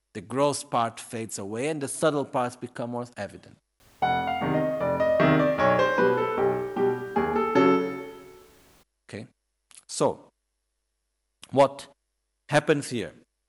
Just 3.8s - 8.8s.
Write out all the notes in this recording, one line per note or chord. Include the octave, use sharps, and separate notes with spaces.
F1 F#5
F5
E2 C3 D#3
D#5
F1 D5
D#5
E2 C3 D#3 E5
D5
B1 C#5
C5
B2 G3 B4
A4
B1 G4
B2 G3 G4
D#2 G#4
A4
C#3 F#3 A4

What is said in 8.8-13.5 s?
Okay? So, what happens here?